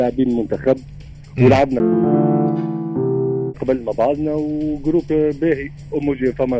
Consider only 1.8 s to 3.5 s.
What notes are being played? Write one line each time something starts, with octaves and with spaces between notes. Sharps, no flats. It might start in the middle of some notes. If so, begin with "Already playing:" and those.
Already playing: F3 A3
E3
D3
E3
C3